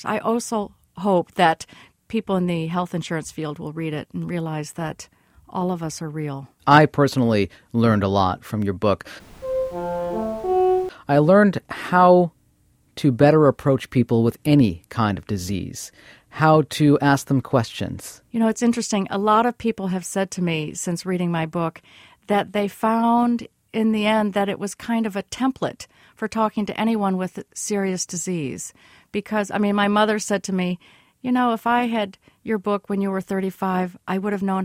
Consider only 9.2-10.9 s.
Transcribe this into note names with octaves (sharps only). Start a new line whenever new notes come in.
C5
F3
A3
F#4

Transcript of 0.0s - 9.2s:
I also hope that people in the health insurance field will read it and realize that all of us are real. I personally learned a lot from your book.